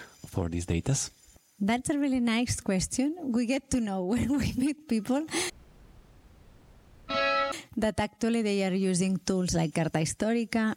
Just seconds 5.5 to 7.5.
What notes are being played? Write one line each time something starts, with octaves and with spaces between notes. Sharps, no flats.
C#4 E5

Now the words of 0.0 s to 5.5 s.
for these data? That's a really nice question. We get to know when we meet people